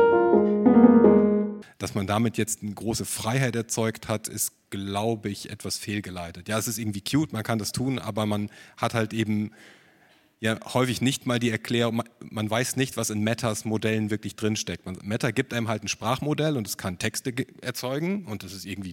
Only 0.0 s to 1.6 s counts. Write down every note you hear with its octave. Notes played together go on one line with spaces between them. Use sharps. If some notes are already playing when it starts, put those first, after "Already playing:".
Already playing: A#4
F4
G#3
B3
A#3
B3
A#3
G#3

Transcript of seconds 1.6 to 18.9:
dass man damit jetzt eine große Freiheit erzeugt hat, ist glaube ich, etwas fehlgeleitet. Ja, es ist irgendwie cute, man kann das tun, aber man hat halt eben ja häufig nicht mal die Erklärung, man weiß nicht, was in Metas Modellen wirklich drinsteckt. Meta gibt einem halt ein Sprachmodell und es kann Texte erzeugen und das ist irgendwie,